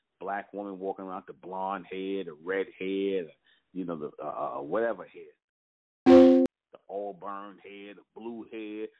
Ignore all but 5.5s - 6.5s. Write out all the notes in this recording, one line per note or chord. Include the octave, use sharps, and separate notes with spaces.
C4 F4 C5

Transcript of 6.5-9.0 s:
the auburn hair, the blue hair.